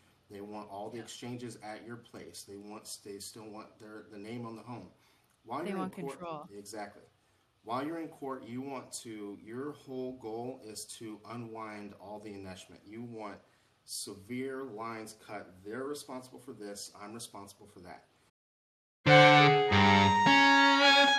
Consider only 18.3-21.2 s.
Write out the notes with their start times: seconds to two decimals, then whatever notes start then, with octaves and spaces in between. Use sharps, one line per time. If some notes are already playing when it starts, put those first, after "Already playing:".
19.07 D3 C5 F#5
19.40 G#4
19.72 G2 A#5
20.27 C#4
20.81 G#5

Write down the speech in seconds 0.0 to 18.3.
they want all the Yeah. exchanges at your place they want they still want their the name on the home while They you're want in court, control. Exactly. While you're in court, you want to, your whole goal is to unwind all the enmeshment. You want severe lines cut. They're responsible for this, I'm responsible for that.